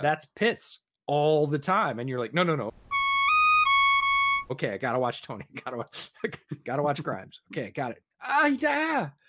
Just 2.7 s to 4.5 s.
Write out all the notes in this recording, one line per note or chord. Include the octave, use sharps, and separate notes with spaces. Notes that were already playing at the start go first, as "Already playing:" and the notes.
C#6
D#6
C#6
C#6